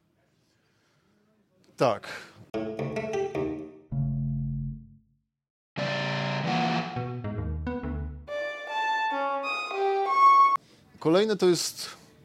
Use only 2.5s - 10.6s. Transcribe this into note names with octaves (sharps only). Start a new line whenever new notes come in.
A2
D2
A3
G4
D#2
G1 C#3 A3
C#3 G3 D5
E3 F3 A#3 F#5
B2
G#2
D#2
B3
D2
D5
A5
C#4
D#6
G4
C#6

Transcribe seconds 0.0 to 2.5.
Tak.